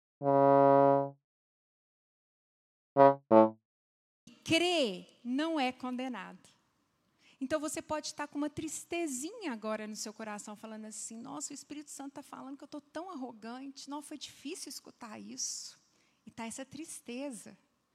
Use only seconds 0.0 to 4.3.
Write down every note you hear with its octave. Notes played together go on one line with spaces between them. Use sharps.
C#3
C#3
A2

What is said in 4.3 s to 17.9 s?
crê não é condenado. Então você pode estar com uma tristezinha agora no seu coração, falando assim: nossa, o Espírito Santo está falando que eu estou tão arrogante. Não, foi difícil escutar isso. E está essa tristeza.